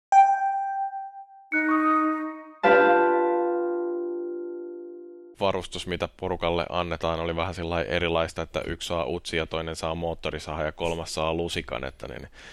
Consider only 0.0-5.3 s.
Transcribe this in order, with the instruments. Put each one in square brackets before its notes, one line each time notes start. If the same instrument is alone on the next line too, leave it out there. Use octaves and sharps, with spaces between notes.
[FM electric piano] G5
[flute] D#4 [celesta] F#6 C#7
[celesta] C#6 D#6
[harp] D4 F4 G4 B4 F5 A5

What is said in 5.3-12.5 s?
varustus, mitä porukalle annetaan, oli vähän sillä erilaista, että yksi saa utsi ja toinen saa moottorisaha ja kolmas saa lusikan, että niin